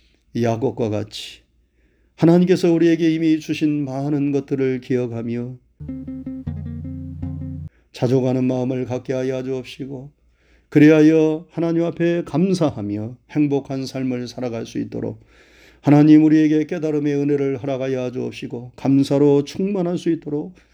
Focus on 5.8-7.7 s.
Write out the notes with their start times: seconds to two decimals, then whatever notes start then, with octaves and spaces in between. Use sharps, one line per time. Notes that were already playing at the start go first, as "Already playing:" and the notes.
Already playing: D#2 D3
5.89 C4
6.08 C4
6.26 C4
6.46 F2 D3 A#3
6.56 G#3
6.66 A#3
6.85 C4
7.22 F2 D3 C4
7.41 C4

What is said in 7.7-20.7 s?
자족하는 마음을 갖게 하여 주옵시고 그리하여 하나님 앞에 감사하며 행복한 삶을 살아갈 수 있도록 하나님 우리에게 깨달음의 은혜를 허락하여 주옵시고 감사로 충만할 수 있도록